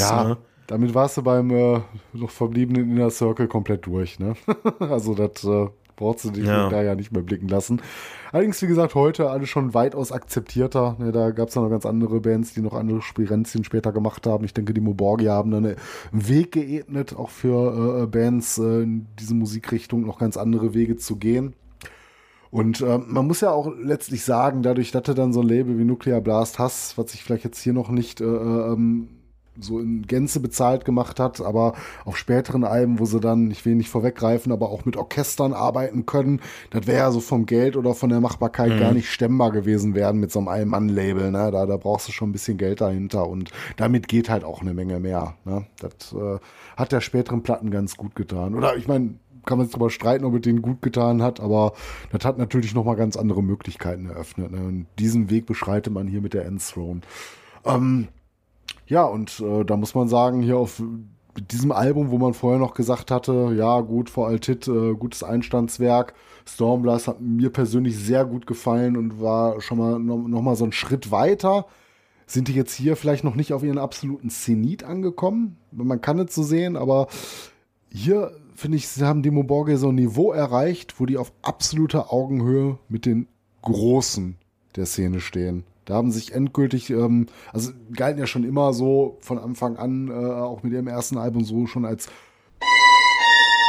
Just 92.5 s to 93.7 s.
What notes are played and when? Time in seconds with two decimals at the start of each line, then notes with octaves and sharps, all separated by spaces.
92.65 B5 B6 C7
93.22 A#5 A6